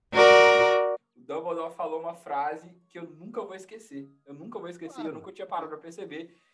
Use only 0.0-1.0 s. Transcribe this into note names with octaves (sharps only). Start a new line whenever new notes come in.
F#4 A#4 D5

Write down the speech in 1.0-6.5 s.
o Dumbledore falou uma frase que eu nunca vou esquecer. Eu nunca vou esquecer, claro. eu nunca tinha parado para perceber,